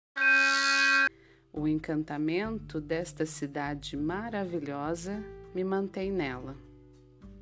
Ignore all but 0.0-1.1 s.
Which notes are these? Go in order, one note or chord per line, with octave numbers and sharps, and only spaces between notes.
C#4 G6 D#7